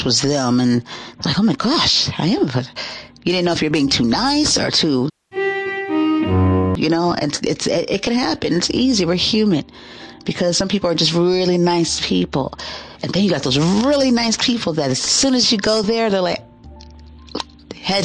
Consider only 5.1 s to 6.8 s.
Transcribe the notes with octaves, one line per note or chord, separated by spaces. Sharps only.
G4
D#4
F#2